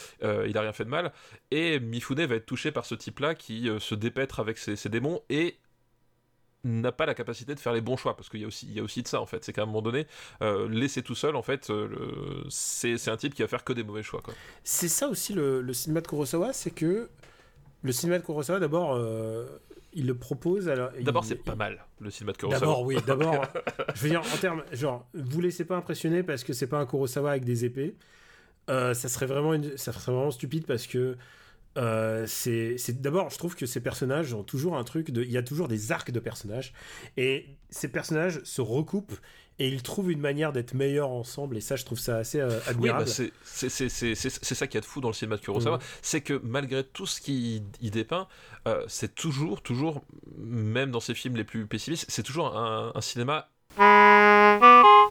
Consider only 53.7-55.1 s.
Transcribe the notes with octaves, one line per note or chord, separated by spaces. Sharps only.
G#3 B5
B3 D6
G#4 C6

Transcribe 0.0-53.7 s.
euh, il a rien fait de mal. Et Mifune va être touché par ce type-là qui euh, se dépêtre avec ses, démons et n'a pas la capacité de faire les bons choix parce qu'il y a aussi il y a aussi de ça en fait c'est qu'à un moment donné euh, laissé tout seul en fait euh, c'est un type qui va faire que des mauvais choix quoi C'est ça aussi le, le cinéma de Kurosawa, c'est que le cinéma de Kurosawa, d'abord, il le propose. alors d'abord c'est pas mal le cinéma de Kurosawa D'abord, oui, d'abord. je veux dire, en termes, genre, vous laissez pas impressionner parce que c'est pas un Kurosawa avec des épées. Euh, ça serait vraiment, une- ça serait vraiment stupide parce que euh, c'est, d'abord, je trouve que ces personnages ont toujours un truc de, il y a toujours des arcs de personnages et ces personnages se recoupent et ils trouvent une manière d'être meilleurs ensemble et ça, je trouve ça assez euh, Oui, admirable. bah c'est ça qui est de fou dans le cinéma de Kurosawa, Mhm. c'est que malgré tout ce qu'il il dépeint, euh, c'est toujours, toujours, même dans ses films les plus pessimistes, c'est toujours un, un cinéma